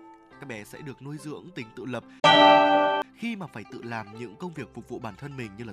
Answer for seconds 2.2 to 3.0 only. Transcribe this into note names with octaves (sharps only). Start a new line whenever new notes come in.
D4 G4 E5 G5